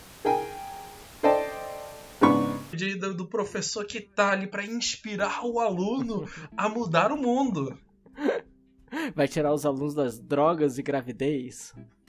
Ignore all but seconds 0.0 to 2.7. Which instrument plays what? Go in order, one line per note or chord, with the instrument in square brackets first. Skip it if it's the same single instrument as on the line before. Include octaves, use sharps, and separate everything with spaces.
[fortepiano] G#4 A#4 G5 G#5
A4 C5 D5 D#5 G5 A5
G#2 C#3 B3 D4 B5 C#6